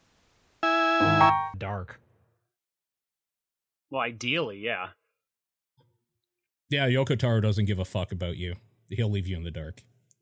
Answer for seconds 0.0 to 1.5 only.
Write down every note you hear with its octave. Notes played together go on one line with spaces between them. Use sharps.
E4 E5 G#5
G#2 D#3
G5 A#5 C#6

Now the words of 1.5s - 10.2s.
dark. Well, ideally, yeah. Yeah, Yoko Taro doesn't give a fuck about you. He'll leave you in the dark.